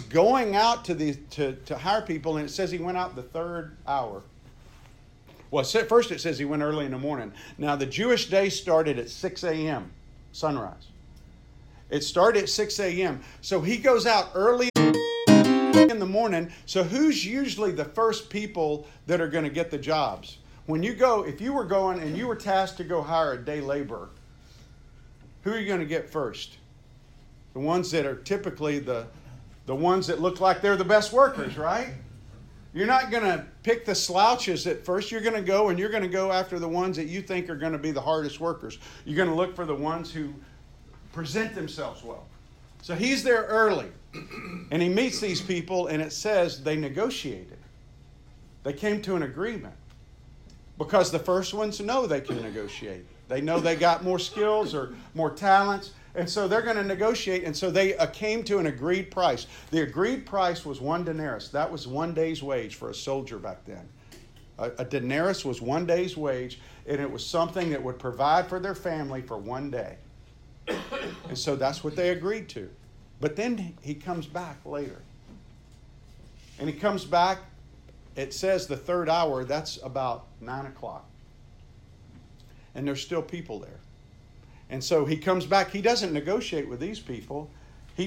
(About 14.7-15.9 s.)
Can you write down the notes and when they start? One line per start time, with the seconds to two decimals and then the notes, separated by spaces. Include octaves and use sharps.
14.76 D3 D#3 A#3
14.94 A#4
15.27 C#3 G#3 C4 C#4 D#4 G4
15.44 C4 C#4 E4 G4
15.73 D#4 E4 C5 D5 D#5